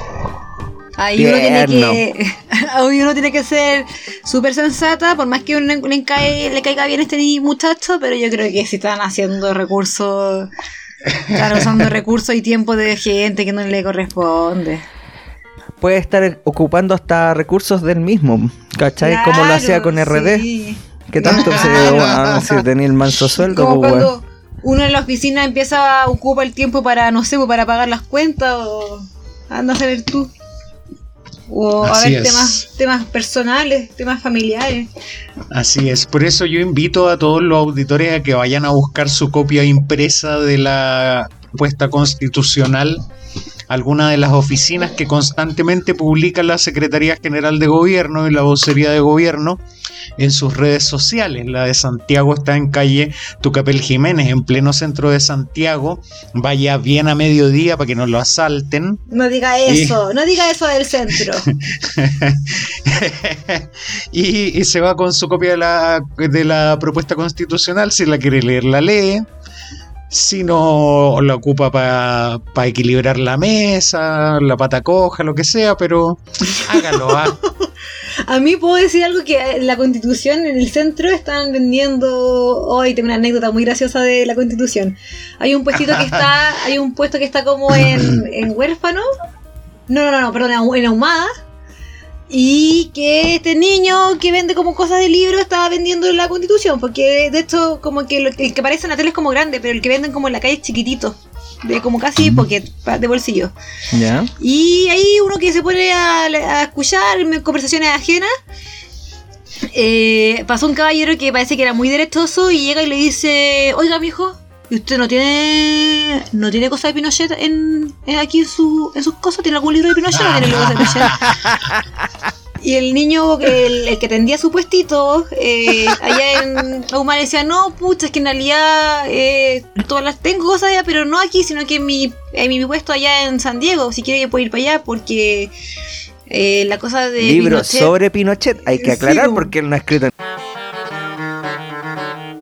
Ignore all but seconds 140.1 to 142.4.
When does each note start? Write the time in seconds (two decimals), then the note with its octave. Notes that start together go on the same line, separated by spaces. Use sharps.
140.19 F#3 A3
140.37 A3 C4
140.55 G3 A#3
140.72 F#3 A3
140.85 A3
140.90 D#3 G3
141.17 D#3
141.43 D3 F#3
141.57 D#3
141.69 D3
141.82 D#3
141.96 D3 F#3
142.14 D#3